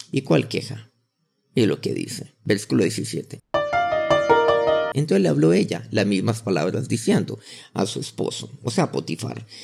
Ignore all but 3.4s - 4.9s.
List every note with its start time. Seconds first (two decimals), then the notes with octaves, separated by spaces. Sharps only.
3.54 D5
3.73 F5
3.91 D#5
4.10 D5
4.29 A#4
4.48 D5
4.67 D#5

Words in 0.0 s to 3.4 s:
¿Y cuál queja? Es lo que dice, versículo 17.